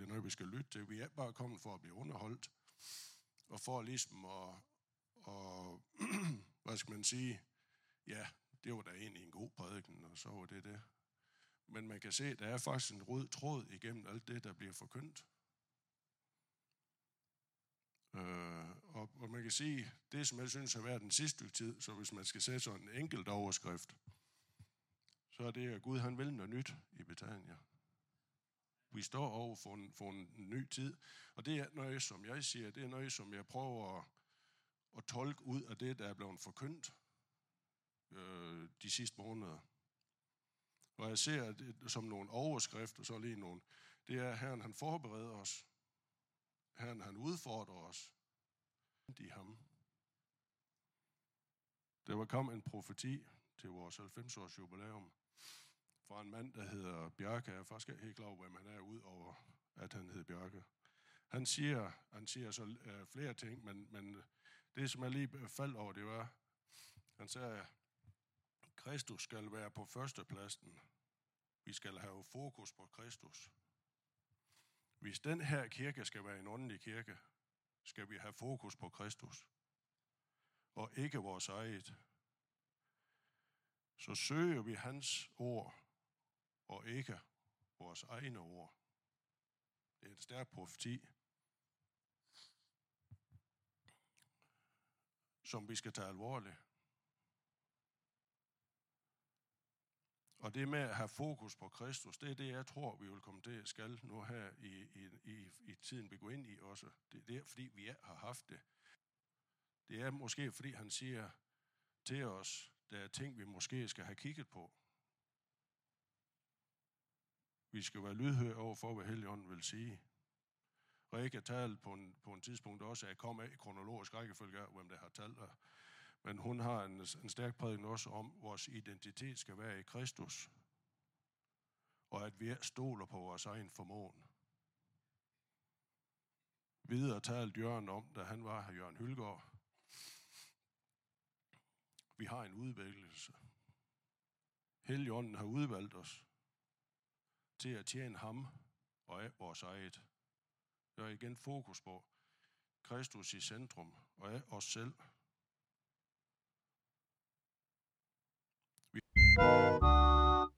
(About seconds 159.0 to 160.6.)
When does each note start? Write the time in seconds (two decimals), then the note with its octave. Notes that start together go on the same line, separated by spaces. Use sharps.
159.16 C2 G2 C7
159.38 G2 B2 D#3 B3 B4 F5
159.82 C#2 D3 D4 F#4 D#6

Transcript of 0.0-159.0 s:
det er noget, vi skal lytte til. Vi er bare kommet for at blive underholdt, og for ligesom at, og, hvad skal man sige, ja, det var da egentlig en god prædiken, og så var det det. Men man kan se, at der er faktisk en rød tråd igennem alt det, der bliver forkyndt. Øh, og, og man kan sige, det som jeg synes har været den sidste stykke tid, så hvis man skal sætte sådan en enkelt overskrift, så er det, at Gud han vil noget nyt i Betania. Vi står over for en, for en ny tid, og det er noget, som jeg siger, det er noget, som jeg prøver at, at tolke ud af det, der er blevet forkyndt øh, de sidste måneder. Og jeg ser det som nogle overskrifter, så lige nogle, det er, at Herren han forbereder os. Herren han udfordrer os. I ham. Der var kom en profeti til vores 90-års jubilæum fra en mand, der hedder Bjørke. Jeg er faktisk ikke helt klar over, hvem han er, ud over at han hedder Bjørke. Han siger, han siger så øh, flere ting, men, men det, som jeg lige faldt over, det var, han sagde, Kristus skal være på førstepladsen. Vi skal have fokus på Kristus. Hvis den her kirke skal være en åndelig kirke, skal vi have fokus på Kristus. Og ikke vores eget. Så søger vi hans ord, og ikke vores egne ord. Det er en stærk profeti, som vi skal tage alvorligt. Og det med at have fokus på Kristus, det er det, jeg tror, vi vil komme til at skal nu her i, i, i, i tiden, vi går ind i også. Det, det er, fordi vi er, har haft det. Det er måske, fordi han siger til os, der er ting, vi måske skal have kigget på. Vi skal være lydhøre over for, hvad Helligånden vil sige. Rikke talte på en, på en tidspunkt også, at jeg kom af i kronologisk rækkefølge af, hvem der har talt der. Men hun har en, en stærk prædiken også om, at vores identitet skal være i Kristus. Og at vi stoler på vores egen formåen. Videre talte Jørgen om, da han var her, Jørgen Hylgaard. Vi har en udvælgelse. Helligånden har udvalgt os til at tjene ham og af vores eget. Jeg er igen fokus på Kristus i centrum og af os selv. Vi